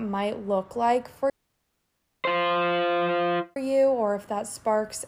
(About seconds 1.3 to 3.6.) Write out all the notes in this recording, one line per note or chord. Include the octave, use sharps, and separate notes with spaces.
F4 C5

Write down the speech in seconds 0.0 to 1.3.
might look like for